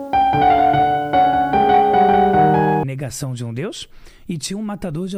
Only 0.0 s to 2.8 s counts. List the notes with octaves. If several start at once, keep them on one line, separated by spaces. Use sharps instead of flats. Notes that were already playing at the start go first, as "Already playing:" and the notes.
Already playing: C#4
G5
D3 G5
F#5
F5
F#5
D3 F#5
C#4 F#5
F#5
G#3 G5
F#5
G5
G3 F#5
G5
F#5
D#3 F#5
G#5